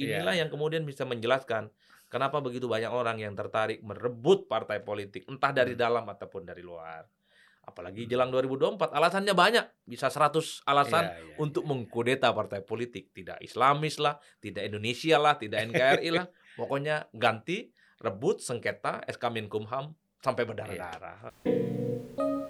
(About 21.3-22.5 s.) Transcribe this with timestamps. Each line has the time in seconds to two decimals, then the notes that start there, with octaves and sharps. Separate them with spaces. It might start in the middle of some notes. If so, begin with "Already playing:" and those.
21.46 B2 D3 F#3 A#3 B3
22.18 C#4 D#5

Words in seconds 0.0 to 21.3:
Iya. Inilah yang kemudian bisa menjelaskan kenapa begitu banyak orang yang tertarik merebut partai politik entah dari Hmm. dalam ataupun dari luar. Apalagi jelang 2024, alasannya banyak, bisa 100 alasan Iya, iya, untuk mengkudeta partai politik, tidak Islamis lah, tidak Indonesia lah, tidak NKRI lah, pokoknya ganti, rebut, sengketa, SK Menkumham sampai berdarah-darah.